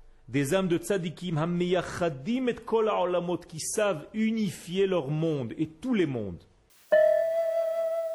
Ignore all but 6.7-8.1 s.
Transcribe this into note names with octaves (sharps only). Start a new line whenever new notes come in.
D#5 E5